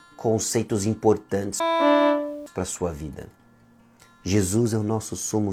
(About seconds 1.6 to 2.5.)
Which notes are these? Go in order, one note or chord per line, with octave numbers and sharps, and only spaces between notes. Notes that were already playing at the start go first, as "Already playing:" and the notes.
Already playing: E4
D4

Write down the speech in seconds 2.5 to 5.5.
para a sua vida. Jesus é o nosso sumo